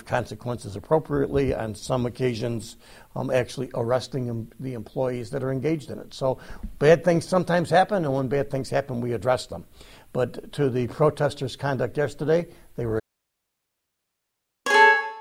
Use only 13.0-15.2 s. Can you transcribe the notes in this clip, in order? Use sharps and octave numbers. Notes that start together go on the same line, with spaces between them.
G#4 A4 C#5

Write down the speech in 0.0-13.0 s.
consequences appropriately. On some occasions, um, actually arresting the employees that are engaged in it. So bad things sometimes happen, and when bad things happen, we address them. But to the protesters' conduct yesterday, they were